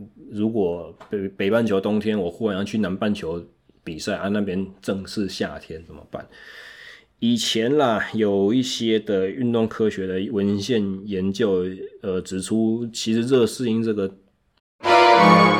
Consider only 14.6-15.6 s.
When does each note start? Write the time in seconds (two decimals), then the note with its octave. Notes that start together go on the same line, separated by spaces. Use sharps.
14.85 E4 F4 A#4 B4 D5
15.19 G#2 F3 C#6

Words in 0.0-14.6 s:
如果北北半球冬天，我忽然要去南半球比赛，啊，那边正是夏天，怎么办？以前啦，有一些的运动科学的文献研究，呃，指出其实热适应这个